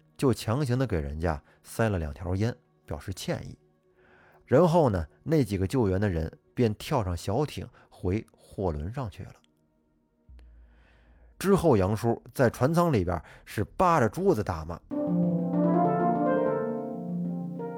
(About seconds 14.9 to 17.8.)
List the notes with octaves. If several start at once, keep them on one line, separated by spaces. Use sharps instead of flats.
C4 D4
F3
E3
C4
F3 D4
E4
C4
F4
D3 A4
A#3 F4
C4 D4
C5
A3 A#4
D3 A4
A#3
C4
F3
F3
C4
D3
C4 A#4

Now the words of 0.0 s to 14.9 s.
就强行的给人家塞了两条烟，表示歉意。然后呢，那几个救援的人便跳上小艇回货轮上去了。之后，杨叔在船舱里边是扒着桌子大骂。